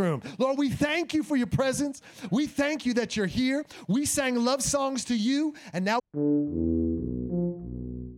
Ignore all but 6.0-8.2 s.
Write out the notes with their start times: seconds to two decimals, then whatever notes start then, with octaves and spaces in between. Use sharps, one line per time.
6.14 D3
6.50 E2
6.97 B1
7.29 F3
7.61 B1